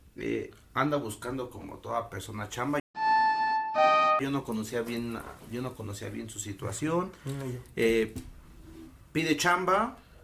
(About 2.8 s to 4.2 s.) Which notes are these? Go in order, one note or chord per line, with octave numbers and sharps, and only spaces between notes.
A5
D#5 G5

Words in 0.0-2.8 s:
eh, anda buscando como toda persona chamba.